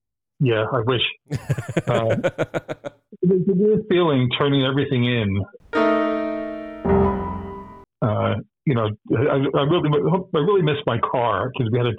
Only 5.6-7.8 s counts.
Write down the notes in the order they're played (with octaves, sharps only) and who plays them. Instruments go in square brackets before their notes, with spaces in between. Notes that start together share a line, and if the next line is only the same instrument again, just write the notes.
[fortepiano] A3 D#4 A#4
[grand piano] F1 C2
B5